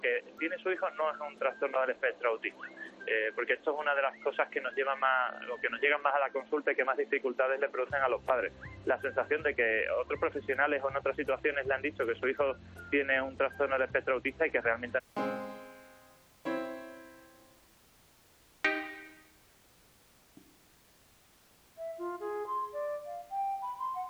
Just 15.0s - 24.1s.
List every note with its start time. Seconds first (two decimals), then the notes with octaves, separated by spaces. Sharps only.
15.16 G#3 C4
16.45 C4 E4 C#5
18.64 D#4 G4
21.78 E5
21.98 F4
22.20 G#4
22.47 C6
22.73 D5
23.06 F5
23.30 G5
23.62 B5
23.79 C6
23.95 F#5